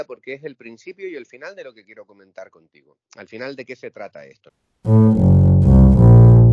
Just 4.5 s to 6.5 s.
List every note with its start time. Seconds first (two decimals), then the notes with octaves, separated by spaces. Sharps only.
4.87 A2
5.19 F#1
5.64 C2
5.98 A#1